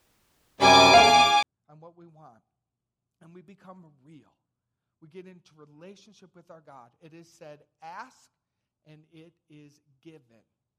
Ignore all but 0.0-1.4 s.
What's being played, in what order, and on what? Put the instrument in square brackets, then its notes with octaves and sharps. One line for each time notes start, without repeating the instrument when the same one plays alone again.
[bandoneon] F#2 C3 G3 [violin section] G#5 D6
[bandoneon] E2 [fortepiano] F5